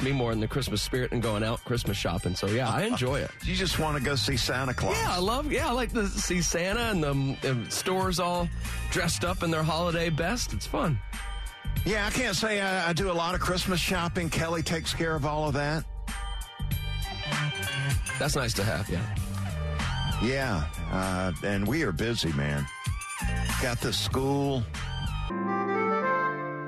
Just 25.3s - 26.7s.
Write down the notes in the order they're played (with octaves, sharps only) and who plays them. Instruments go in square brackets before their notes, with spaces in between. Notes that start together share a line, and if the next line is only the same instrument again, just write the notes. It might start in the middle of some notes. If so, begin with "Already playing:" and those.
Already playing: [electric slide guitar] A2 G3 C4 F4
[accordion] G4
G4
A4
D5
[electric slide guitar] D3 A3 F4 [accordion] C5